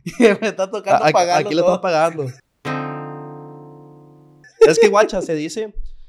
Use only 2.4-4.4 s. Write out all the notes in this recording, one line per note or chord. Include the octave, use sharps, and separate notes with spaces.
D3 F3 C4 D#4